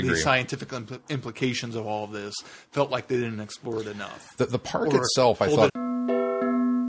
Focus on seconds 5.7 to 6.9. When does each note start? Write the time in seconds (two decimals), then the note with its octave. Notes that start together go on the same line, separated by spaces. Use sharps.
5.75 B3
6.08 G4 B4 E5
6.42 B3